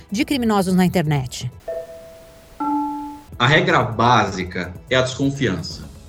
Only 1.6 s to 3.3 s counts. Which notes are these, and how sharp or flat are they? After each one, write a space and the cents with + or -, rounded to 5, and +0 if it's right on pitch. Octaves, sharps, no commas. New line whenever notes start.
B4 +15 E5 -5
D4 +0 A5 -30 E6 +40